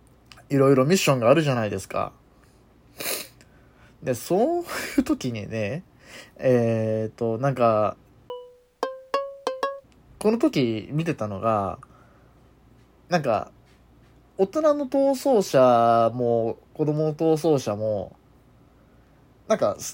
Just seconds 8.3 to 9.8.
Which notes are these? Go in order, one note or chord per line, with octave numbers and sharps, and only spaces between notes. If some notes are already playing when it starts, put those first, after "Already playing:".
Already playing: B4
C5
C#5
C5
C#5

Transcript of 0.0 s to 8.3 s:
いろいろミッションがあるじゃないですか。で、そういう時にね、えっ、と、なんか、